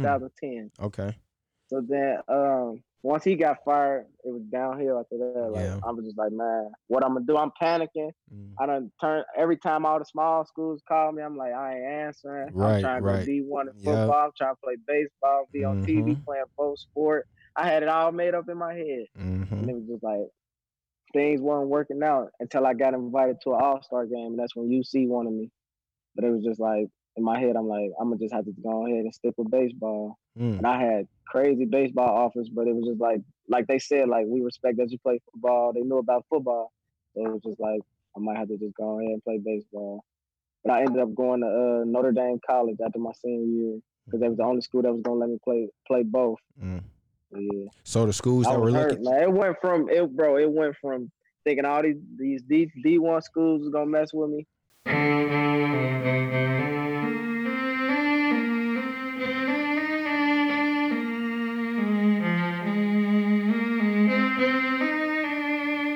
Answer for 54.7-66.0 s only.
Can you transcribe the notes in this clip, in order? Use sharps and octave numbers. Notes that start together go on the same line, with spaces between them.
D3
D3
C3
C3
C3
D3
A#3
C4
D4
A#3
C4
C4
D4
D#4
D4
D4
A#3
G#3
F3
G#3
A#3
G#3
C4
C4
D#4
D4